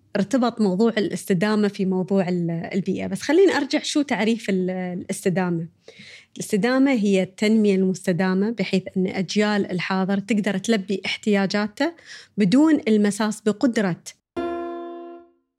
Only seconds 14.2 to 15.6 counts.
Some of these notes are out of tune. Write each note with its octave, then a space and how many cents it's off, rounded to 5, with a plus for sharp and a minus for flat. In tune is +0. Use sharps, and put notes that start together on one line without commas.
C4 +20 F4 -30 A#4 +0